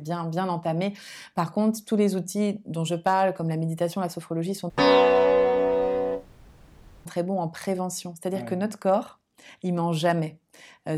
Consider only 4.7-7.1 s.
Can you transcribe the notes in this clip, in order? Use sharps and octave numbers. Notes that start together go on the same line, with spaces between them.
F#2 B3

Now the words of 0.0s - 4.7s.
bien bien entamé. Par contre, tous les outils dont je parle, comme la méditation, la sophrologie, sont